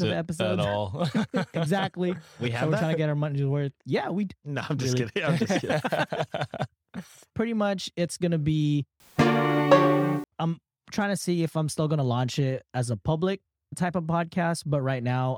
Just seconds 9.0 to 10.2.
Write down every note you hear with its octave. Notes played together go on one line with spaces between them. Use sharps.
D3 A#3 D4 F4 F#4 D5
F3 G4 C#5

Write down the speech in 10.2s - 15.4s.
i'm trying to see if i'm still gonna launch it as a public type of podcast but right now